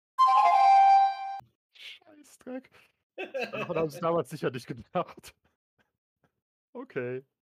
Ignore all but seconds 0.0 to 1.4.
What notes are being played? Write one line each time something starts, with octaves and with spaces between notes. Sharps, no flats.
C6
G5
G#5
F5
G5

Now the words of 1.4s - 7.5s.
Scheißdreck. Davon haben sie damals sicher nicht gedacht. Okay.